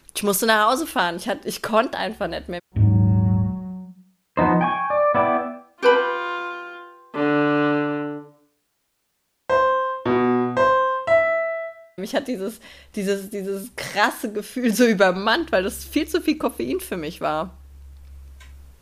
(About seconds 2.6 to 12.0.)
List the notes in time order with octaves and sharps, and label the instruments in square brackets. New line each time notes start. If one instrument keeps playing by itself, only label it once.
[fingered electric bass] D#1 G#2 [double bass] F#3
[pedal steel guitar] F3 B3 D#4 C5
G5 G#5 C#6
D5
B3 E4 D5 G5
[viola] F4 [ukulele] G4 B4 B5
[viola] D3
[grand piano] C5
B2
C5
E5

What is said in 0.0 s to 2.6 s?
Ich musste nach Hause fahren. Ich, hatte, ich konnte einfach nicht mehr.